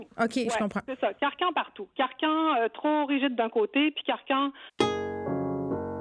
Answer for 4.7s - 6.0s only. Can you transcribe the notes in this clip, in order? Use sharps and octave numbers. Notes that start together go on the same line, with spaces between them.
F#1 G#4
F2 C#3 F#3 C#4
F#1